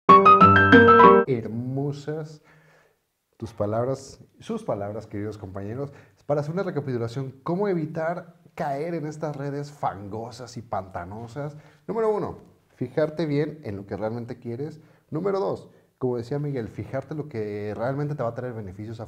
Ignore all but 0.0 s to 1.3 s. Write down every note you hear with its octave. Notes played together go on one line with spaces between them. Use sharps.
G3 C#6
D#6
G2 E6
G6
A#3 G6
E6
B5
G3 C#6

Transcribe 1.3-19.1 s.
Hermosas tus palabras, sus palabras, queridos compañeros, para hacer una recapitulación, ¿cómo evitar caer en estas redes fangosas y pantanosas? Número uno, fijarte bien en lo que realmente quieres. Número dos, como decía Miguel, fijarte lo que realmente te va a traer beneficios a